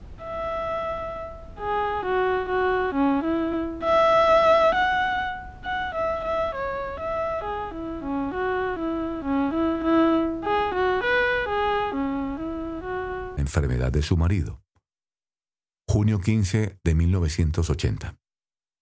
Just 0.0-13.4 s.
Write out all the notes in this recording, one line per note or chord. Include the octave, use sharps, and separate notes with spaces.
E5
G#4
F#4
F#4
C#4
E4
E5
F#5
F#5
E5
E5
C#5
E5
G#4
E4
C#4
F#4
E4
C#4
E4
E4
G#4
F#4
B4
G#4
C#4
E4
F#4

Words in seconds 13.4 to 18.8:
enfermedad de su marido. Junio 15 de 1980.